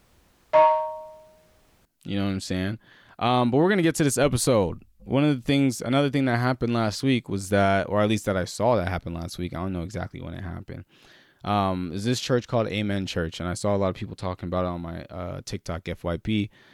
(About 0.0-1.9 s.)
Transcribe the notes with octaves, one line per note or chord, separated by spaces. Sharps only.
D#5 A#5 C#6